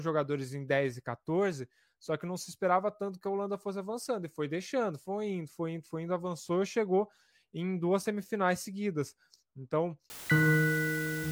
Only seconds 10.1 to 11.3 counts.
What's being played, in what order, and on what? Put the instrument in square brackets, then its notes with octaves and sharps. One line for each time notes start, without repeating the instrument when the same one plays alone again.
[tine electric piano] D#3 F#6 B6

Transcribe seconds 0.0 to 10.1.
jogadores em 10 e 14, só que não se esperava tanto que a Holanda fosse avançando, e foi deixando, foi indo, foi indo, foi indo, avançou e chegou em duas semifinais seguidas. Então,